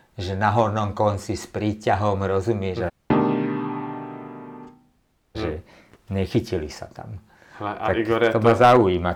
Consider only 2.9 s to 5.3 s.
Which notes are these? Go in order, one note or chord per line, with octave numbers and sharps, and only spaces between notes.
B2 D3 D#3 G3 A3